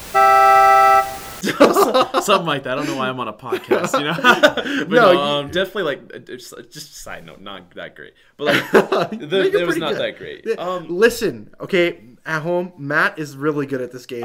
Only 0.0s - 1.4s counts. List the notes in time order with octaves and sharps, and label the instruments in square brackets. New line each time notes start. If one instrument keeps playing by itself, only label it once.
[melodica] G4 E5